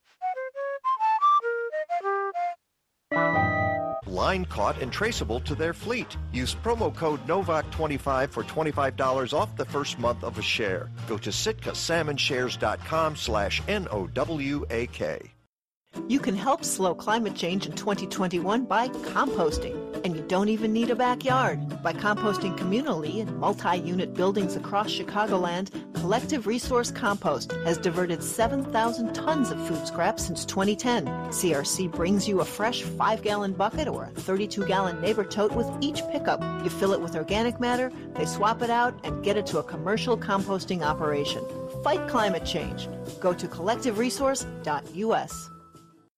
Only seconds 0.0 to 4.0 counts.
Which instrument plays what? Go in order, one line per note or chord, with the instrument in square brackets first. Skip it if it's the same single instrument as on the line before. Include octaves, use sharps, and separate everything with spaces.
[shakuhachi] F#5
C5
C#5
C6
A5
D6
A#4
D#5
F5
G4
F5
[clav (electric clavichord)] E3 D4 [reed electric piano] D5 E5 [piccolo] B6
[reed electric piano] F#2 A2 [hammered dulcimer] D#5 E5 G5